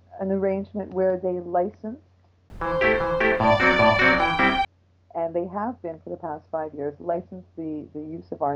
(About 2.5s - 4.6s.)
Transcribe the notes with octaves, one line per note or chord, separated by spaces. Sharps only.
E3 C5
A3 E4 G4
E3
A3 E4 G4
A2 D5
F#3 C4 F#4
A2
F#3 C4 F#4
E3 G5
G3 C4 E4